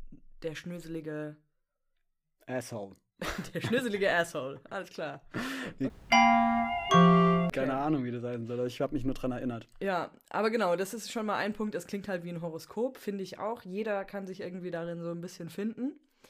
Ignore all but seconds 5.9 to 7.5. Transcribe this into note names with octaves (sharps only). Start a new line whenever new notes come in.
A#3 F5 G5 G#5 B5
F3 G4 E5 C#6 G6